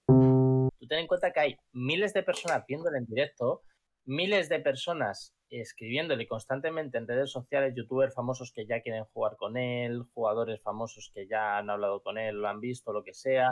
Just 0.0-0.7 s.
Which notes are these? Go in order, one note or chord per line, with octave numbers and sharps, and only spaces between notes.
C3